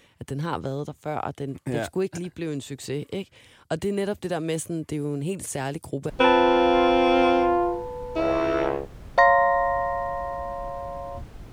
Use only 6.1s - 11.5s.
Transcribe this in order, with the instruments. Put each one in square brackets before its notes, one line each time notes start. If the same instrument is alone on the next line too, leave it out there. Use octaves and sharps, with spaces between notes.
[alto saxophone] C4 [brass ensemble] F4 [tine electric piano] B4 A5
[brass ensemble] C#2 [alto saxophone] E4
[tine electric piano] C#5 F5 A#5 C6 A#6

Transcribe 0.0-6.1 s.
at den har været der før, og den. Ja. den skulle ikke lige blive en succes. Ikke? Og det er netop det der med, sådan, det er jo en helt særlig gruppe